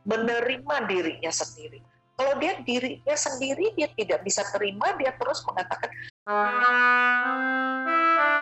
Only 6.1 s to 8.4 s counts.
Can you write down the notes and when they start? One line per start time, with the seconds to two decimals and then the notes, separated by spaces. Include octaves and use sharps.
6.28 G#3
6.44 B3
6.60 B3
7.24 C4
7.86 E4
8.18 D4